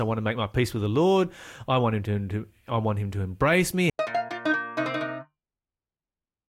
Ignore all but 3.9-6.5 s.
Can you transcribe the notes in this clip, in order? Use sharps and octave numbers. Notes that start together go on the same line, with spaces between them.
D#5
A#2
F5
A#2 F4
D#4
A#3
C3 D#4
C4
D#4
C3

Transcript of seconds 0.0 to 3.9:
I want to make my peace with the Lord. I want him to, I want him to embrace me.